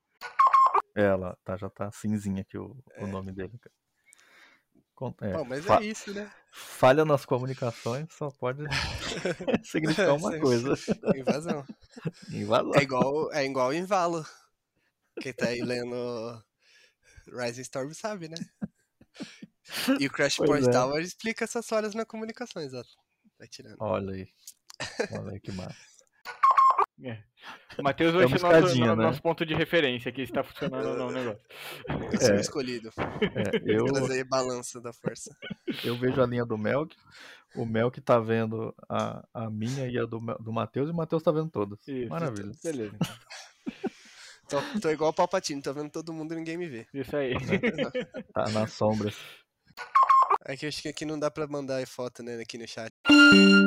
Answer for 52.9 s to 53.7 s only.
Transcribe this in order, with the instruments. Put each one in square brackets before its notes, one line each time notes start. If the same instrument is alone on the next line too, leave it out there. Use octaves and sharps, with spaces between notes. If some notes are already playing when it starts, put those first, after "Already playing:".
[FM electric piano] D4 [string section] F6
[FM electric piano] G3